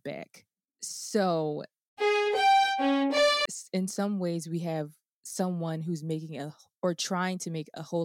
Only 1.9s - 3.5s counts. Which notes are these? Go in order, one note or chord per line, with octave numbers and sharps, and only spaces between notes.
G#4
G5
C#4
D5